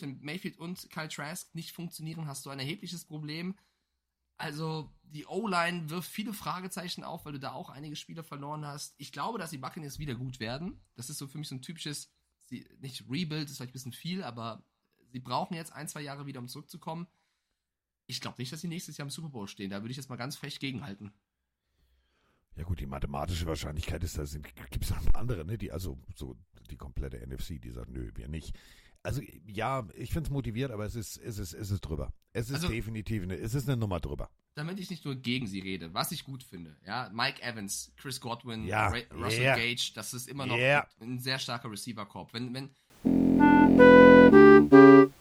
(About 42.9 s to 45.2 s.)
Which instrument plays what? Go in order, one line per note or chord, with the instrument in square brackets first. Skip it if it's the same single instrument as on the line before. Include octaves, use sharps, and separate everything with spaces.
[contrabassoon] F1
[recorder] D4
B4
[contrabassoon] D2 [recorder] G4
[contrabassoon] C#3 [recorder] G4